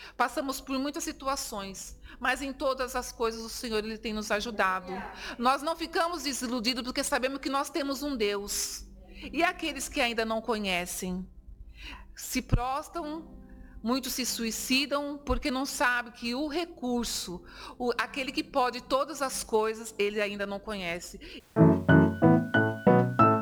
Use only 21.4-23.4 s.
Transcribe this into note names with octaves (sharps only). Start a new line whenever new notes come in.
F#2 E3 A3
F#2 E3 A3 F#6
A2 E3 B3
A2 A3 F#6
B2 F#3 B3
A2 A3 E6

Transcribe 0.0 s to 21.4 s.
passamos por muitas situações, mas em todas as coisas o Senhor ele tem nos ajudado. Nós não ficamos desiludidos porque sabemos que nós temos um Deus. E aqueles que ainda não conhecem, se prostam, muitos se suicidam porque não sabem que o recurso, o, aquele que pode todas as coisas, ele ainda não conhece.